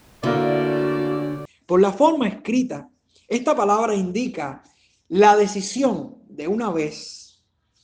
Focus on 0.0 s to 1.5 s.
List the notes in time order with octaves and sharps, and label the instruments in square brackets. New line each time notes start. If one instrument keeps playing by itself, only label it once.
[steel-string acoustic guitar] D3 [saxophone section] A3 C#4 D5 [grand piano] A#3 E4 [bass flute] F#4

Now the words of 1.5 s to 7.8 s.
por la forma escrita, esta palabra indica la decisión de una vez